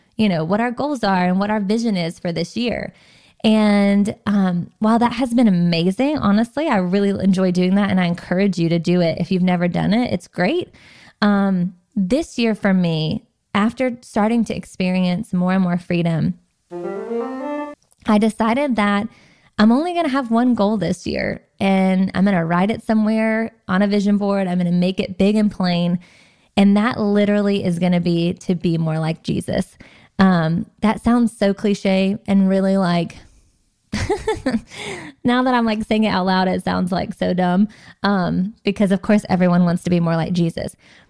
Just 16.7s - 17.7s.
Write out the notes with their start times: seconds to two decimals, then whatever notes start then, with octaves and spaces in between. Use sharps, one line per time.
16.71 F3
16.84 G3
16.96 A3
17.08 A#3
17.20 C4
17.41 D4
17.57 D4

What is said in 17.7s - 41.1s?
I decided that I'm only going to have one goal this year and I'm going to write it somewhere on a vision board. I'm going to make it big and plain. And that literally is going to be to be more like Jesus. Um, that sounds so cliche and really like now that I'm like saying it out loud, it sounds like so dumb. Um, because of course everyone wants to be more like Jesus.